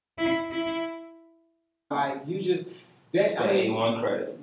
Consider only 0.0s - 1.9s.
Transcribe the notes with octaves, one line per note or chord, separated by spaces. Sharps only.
E4
E4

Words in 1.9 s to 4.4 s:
Like, you just that. I Say mean, one credit.